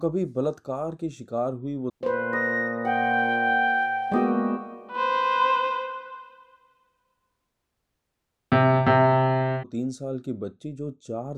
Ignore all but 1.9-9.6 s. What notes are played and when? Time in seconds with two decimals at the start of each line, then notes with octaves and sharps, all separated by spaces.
2.03 A#2 B4 C5
2.33 D#5 A#6
2.85 F#5 G5
4.12 G#3 A#3 B3 F#4 D5 D#5 E6
4.92 B4 C5
8.52 C3
8.86 C3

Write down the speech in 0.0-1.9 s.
कभी बलात्कार की शिकार हुई वो